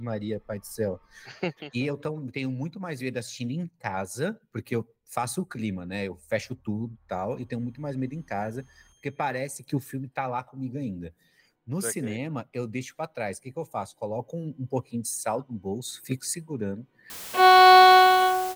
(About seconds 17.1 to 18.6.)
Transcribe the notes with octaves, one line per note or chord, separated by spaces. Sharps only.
F#4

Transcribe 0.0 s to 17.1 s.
Maria, Pai do Céu. e eu tão, tenho muito mais medo assistindo em casa, porque eu faço o clima, né? Eu fecho tudo tal, e tenho muito mais medo em casa, porque parece que o filme tá lá comigo ainda. No cinema, eu deixo para trás. O que, que eu faço? Coloco um, um pouquinho de sal no bolso, fico segurando.